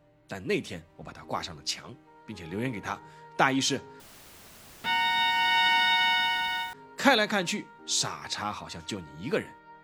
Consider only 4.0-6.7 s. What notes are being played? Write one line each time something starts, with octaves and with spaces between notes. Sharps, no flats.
F#5 A#5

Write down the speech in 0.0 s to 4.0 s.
但那天我把它挂上了墙，并且留言给他，大意是：